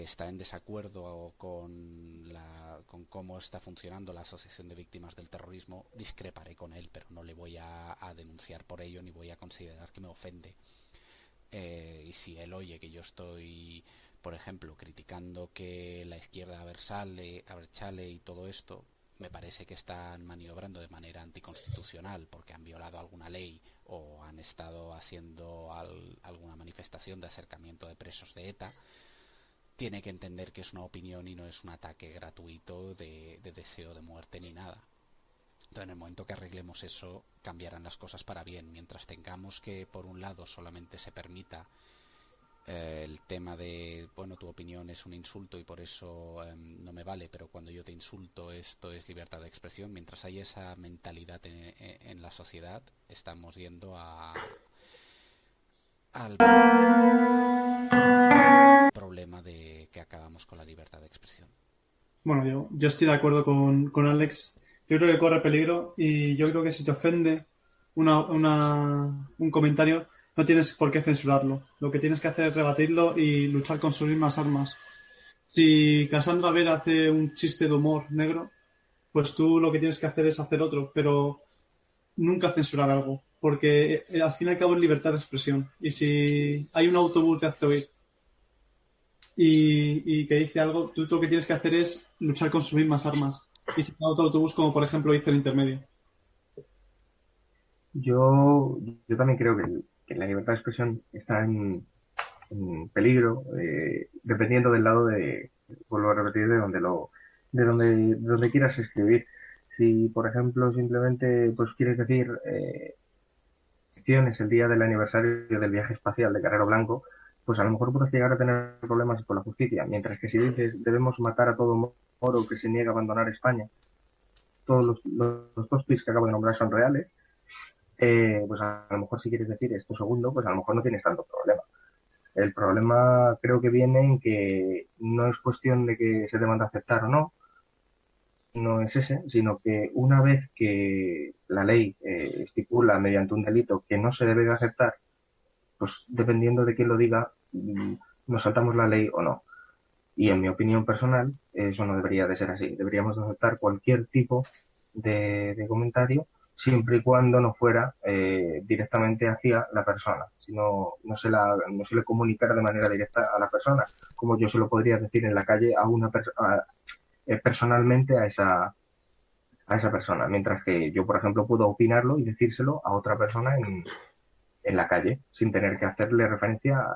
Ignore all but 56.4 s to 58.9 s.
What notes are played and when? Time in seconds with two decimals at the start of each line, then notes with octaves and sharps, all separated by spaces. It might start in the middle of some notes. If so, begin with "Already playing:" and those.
Already playing: A#3 B3
57.92 B3
58.31 D4
58.35 C#4